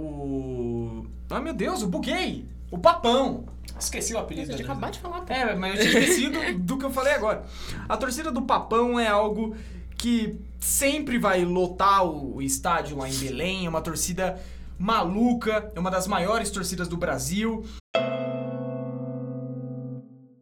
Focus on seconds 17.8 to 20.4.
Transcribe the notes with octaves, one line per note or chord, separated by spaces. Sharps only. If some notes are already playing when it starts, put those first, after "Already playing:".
C3 A3 B3 C5 E5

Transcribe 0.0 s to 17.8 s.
O. Ah, meu Deus, o Buguei! O Papão! Esqueci o apelido dele. acabado de falar, pô. É, mas eu tinha esquecido do que eu falei agora. A torcida do Papão é algo que sempre vai lotar o, estádio lá em Belém. É uma torcida maluca, é uma das maiores torcidas do Brasil.